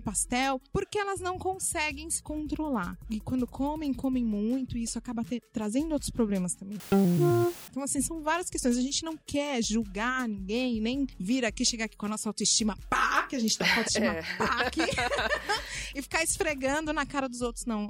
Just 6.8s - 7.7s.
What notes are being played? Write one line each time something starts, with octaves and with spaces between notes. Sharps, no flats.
G3
F3
D3 F4
A#2